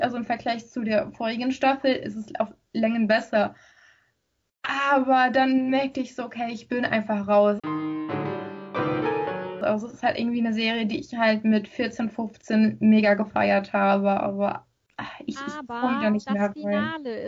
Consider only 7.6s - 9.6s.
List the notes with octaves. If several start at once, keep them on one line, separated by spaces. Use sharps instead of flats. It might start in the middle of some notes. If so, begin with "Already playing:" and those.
D#3 C6
A2 D3 F#3 G#3
G3
C#2 A#2 D#3 B4 C5 D6
A4 A#4 G#5
F#3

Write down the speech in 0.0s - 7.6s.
Also im Vergleich zu der vorigen Staffel ist es auf Längen besser. Aber dann merkte ich so, okay, ich bin einfach raus.